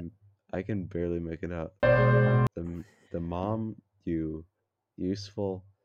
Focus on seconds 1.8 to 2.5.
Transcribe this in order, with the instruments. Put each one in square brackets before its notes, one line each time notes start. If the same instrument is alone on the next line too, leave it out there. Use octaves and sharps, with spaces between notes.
[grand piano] B2 C5 D5
G#3
G#3
B2